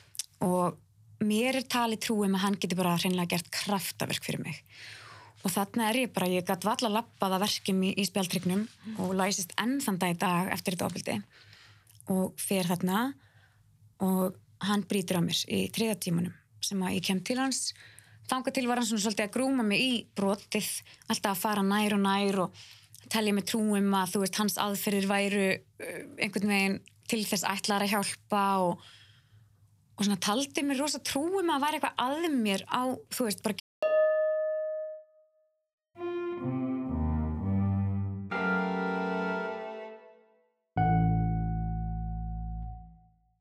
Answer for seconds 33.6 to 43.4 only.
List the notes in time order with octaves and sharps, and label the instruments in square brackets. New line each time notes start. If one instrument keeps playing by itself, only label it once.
[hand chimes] D#5
[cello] F4
C3
D#2
G2
[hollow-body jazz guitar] F#2 [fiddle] A3 B4 [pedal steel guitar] G4 F5 [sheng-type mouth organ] A#4
[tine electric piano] A1 F#5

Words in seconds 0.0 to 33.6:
og mér er talið trúum að hann geti bara hreinlega gert kraftaverk fyrir mig. Og þarna er ég bara, ég gæti valla að verkjum í, í spjaldrygnum og læsist enn þann dag í dag eftir þetta ofbildi og fer þarna og hann brýtur á mér í þriða tímanum sem að ég kem til hans. Þanga til var hann svona svolítið að grúma mig í brotið, alltaf að fara nær og nær og telja mig trúum að þú veist hans aðferðir væru uh, einhvern veginn til þess ætlar að hjálpa og og svona taldi mér rosa trúum að væri eitthvað að mér á, þú veist, bara